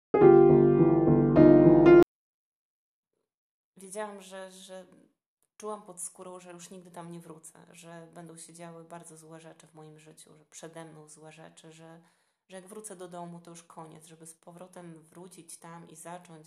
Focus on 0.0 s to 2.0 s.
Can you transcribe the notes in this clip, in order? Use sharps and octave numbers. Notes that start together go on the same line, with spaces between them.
G#4
G1 F4 G4
G1
E3
G1
G1 D#4 F4
E3
F4